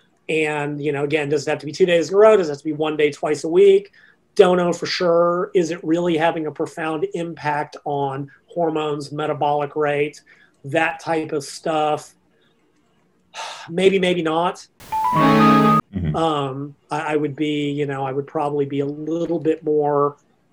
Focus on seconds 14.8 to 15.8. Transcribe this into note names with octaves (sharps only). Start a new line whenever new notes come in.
A5
B5
D#3 A3 C#4 G#4 C#6
D#6
D#6